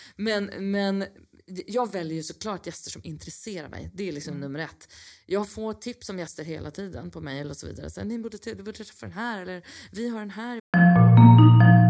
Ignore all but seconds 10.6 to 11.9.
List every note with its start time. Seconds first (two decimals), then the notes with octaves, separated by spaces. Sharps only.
10.74 F3
10.96 A#2
11.17 A#3
11.38 D#4
11.60 F3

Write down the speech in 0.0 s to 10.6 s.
Men, men jag väljer ju såklart gäster som intresserar mig, det är liksom nummer ett. Jag får tips om gäster hela tiden på mail och så vidare. Så här, Ni borde, du borde träffa den här, eller vi har den här i